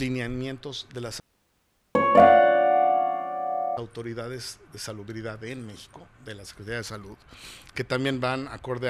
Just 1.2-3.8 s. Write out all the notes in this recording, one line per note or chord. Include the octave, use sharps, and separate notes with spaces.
C#5
D5 F5 F#5